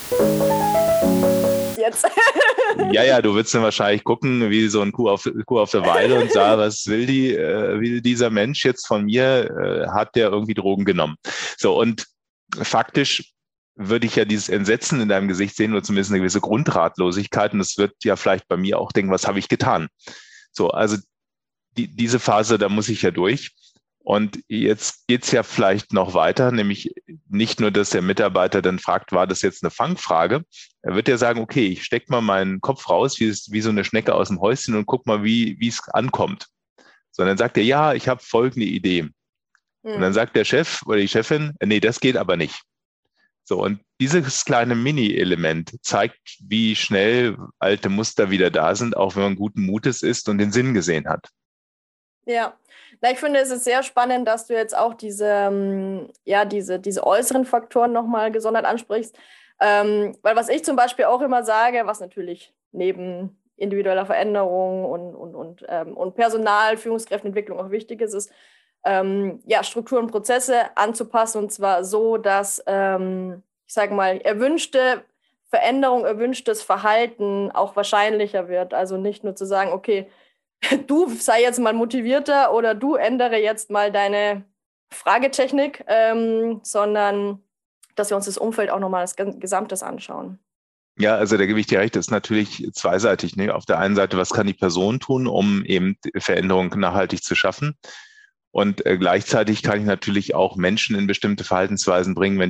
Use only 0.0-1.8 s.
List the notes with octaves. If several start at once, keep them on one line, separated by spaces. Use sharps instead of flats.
B4
D#3 G#3 D#4 C#5
C#5
A5
G#5
E5
E5
A2 F#3 C#4 C#5
C#5
C#5